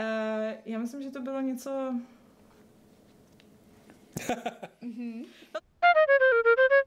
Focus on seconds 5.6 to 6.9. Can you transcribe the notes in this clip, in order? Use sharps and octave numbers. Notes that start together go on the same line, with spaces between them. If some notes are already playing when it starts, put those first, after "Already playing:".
F5
D#5
C#5
C5
A#4
A#4
C5
C#5